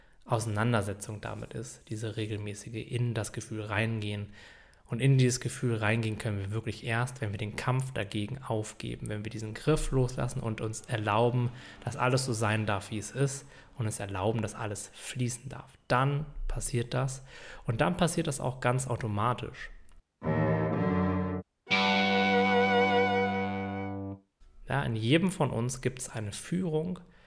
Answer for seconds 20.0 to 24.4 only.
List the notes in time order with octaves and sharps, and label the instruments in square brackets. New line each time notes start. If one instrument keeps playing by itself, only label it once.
[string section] A1 D#2
F#2 D3
[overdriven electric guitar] G2 [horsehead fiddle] B4 F#5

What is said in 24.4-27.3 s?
Ja, in jedem von uns gibt es eine Führung,